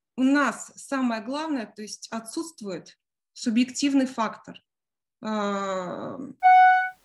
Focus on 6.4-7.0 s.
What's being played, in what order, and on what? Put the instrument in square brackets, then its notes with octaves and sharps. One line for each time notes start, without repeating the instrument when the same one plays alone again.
[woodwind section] F#5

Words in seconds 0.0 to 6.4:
у нас самое главное, то есть отсутствует субъективный фактор. А,